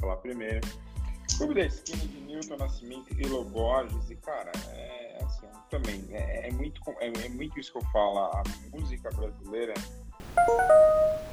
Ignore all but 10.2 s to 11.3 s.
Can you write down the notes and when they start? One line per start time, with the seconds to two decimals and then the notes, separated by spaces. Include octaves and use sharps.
10.37 F5
10.48 A#4
10.59 F#5
10.70 D#5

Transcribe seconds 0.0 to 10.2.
falar primeiro. Clube da Esquina de Newton Nascimento e Loborges, e cara, é assim, também, é, é muito, é, é, muito isso que eu falo, a música brasileira